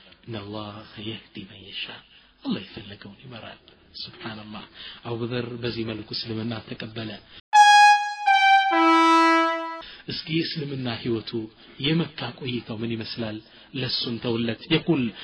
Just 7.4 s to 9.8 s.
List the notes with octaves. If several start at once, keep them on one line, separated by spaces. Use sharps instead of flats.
G#5
G5
E4